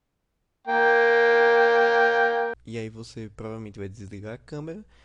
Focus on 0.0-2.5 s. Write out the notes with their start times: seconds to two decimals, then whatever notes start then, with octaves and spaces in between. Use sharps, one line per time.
0.67 A#3 G5